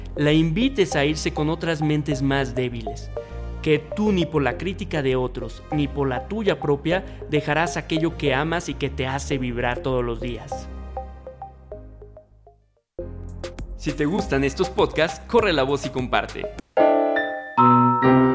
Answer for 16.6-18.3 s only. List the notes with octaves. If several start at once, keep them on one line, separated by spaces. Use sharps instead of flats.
D4 E4 A4 C5 D#5 G5
A6
B2 A#5 C6 D#6 E6
C#2 C3 G4 A#6